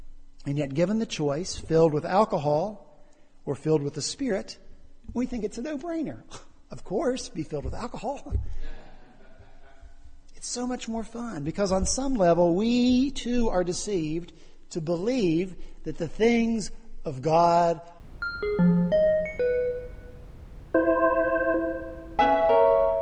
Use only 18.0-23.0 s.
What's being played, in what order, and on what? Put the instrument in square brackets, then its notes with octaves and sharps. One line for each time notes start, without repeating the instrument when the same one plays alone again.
[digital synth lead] F6
G#4
F3
D#5
C#7
B4
[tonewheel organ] E4 C5
[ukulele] C#4 B4 G#5 [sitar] E5
[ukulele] A#4 [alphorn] C#5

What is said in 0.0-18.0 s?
and yet given the choice, filled with alcohol or filled with the Spirit, we think it's a no-brainer. Of course, be filled with alcohol. It's so much more fun because on some level we too are deceived to believe that the things of God